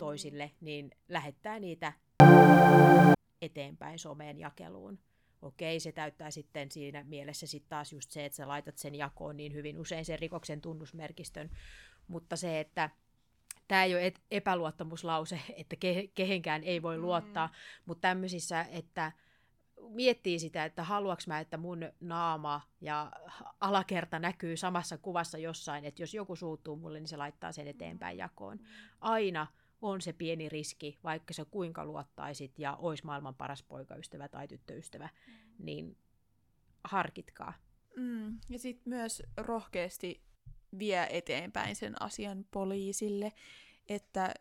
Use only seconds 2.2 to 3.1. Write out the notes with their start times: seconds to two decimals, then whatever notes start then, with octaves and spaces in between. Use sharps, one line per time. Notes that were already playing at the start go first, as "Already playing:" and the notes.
Already playing: D3 F3 G5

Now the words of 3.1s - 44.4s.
eteenpäin someen jakeluun. Okei, se täyttää sitten siinä mielessä sitten taas just se, että sä laitat sen jakoon niin hyvin usein sen rikoksen tunnusmerkistön, mutta se, että tämä ei ole epäluottamuslause, että ke- kehenkään ei voi mm. luottaa, mm. mutta tämmöisissä, että miettii sitä, että haluaks mä, että mun naama ja alakerta näkyy samassa kuvassa jossain, että jos joku suuttuu mulle, niin se laittaa sen eteenpäin jakoon. Mm. Aina on se pieni riski, vaikka sä kuinka luottaisit ja ois maailman paras poikaystävä tai tyttöystävä, mm. niin harkitkaa. Mm. Ja sitten myös rohkeasti vie eteenpäin sen asian poliisille, että